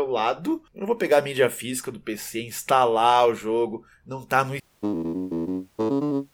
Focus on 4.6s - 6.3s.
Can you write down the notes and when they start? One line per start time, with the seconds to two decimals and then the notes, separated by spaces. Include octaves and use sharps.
4.83 G#2
4.94 E2
5.04 E2
5.15 F#2
5.31 E2
5.47 F#2
5.79 A2
5.90 C#3
6.01 D3
6.11 C#3